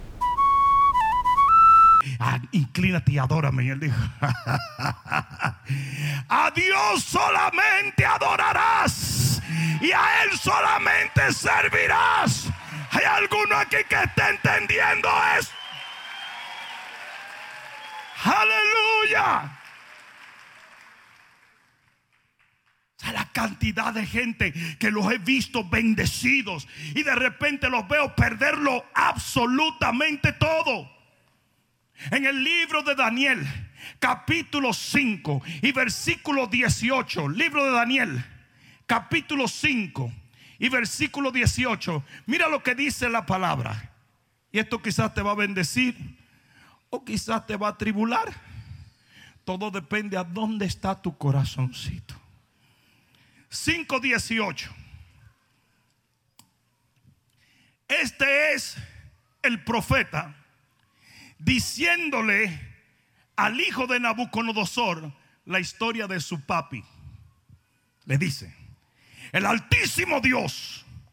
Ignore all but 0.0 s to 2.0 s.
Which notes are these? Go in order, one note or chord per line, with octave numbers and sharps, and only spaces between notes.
B5
C#6
B5
A5
B5
B5
C#6
E6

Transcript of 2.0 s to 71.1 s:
Ah, inclínate y adórame. Y él dijo: A Dios solamente adorarás y a Él solamente servirás. ¿Hay alguno aquí que esté entendiendo eso? Aleluya. la cantidad de gente que los he visto bendecidos y de repente los veo perderlo absolutamente todo. En el libro de Daniel, capítulo 5 y versículo 18, libro de Daniel, capítulo 5 y versículo 18, mira lo que dice la palabra. Y esto quizás te va a bendecir o quizás te va a tribular. Todo depende a dónde está tu corazoncito. 5.18. Este es el profeta diciéndole al hijo de Nabucodonosor la historia de su papi. Le dice, el altísimo Dios,